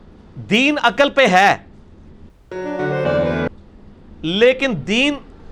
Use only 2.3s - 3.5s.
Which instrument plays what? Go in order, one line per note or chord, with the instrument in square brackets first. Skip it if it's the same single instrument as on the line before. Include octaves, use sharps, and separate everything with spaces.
[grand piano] F#3
[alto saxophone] D4
[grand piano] D3 [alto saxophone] F#4
[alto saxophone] C5
[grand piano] E2 [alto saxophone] D5
[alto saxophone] B4
[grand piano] A3